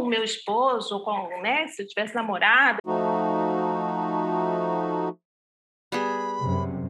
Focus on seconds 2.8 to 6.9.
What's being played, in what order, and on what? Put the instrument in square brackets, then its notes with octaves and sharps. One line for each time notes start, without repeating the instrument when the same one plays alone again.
[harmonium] F3 A3 D#4 F#4
[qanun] G3 B3 G#4 [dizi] B5
[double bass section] F#2 C3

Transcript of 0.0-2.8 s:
o meu esposo, ou com, né, se eu tivesse namorado,